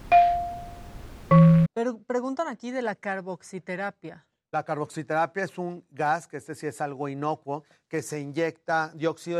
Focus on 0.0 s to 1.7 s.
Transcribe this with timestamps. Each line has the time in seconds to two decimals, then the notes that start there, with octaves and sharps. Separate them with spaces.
0.12 F5
1.31 E3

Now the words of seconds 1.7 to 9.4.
Pero preguntan aquí de la carboxiterapia. La carboxiterapia es un gas, que este sí es algo inocuo, que se inyecta dióxido